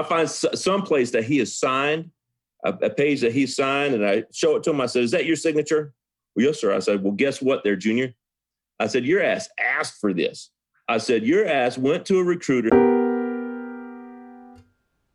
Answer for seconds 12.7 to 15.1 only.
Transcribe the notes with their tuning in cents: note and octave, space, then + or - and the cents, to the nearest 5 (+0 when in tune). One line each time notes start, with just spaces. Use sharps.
B3 +0 G4 +0 A#4 +0